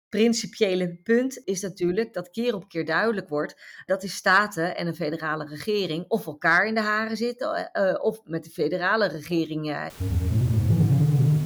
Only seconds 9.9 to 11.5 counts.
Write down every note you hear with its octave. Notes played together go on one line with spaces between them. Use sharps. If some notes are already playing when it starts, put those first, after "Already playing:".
F#2
E2
F#2
A2
B2
A2
G#2
E3
D3
C#3
D3
D3
B2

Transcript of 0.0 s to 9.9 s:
Principiële punt is natuurlijk dat keer op keer duidelijk wordt dat de staten en een federale regering of elkaar in de haren zitten uh, of met de federale regering uh,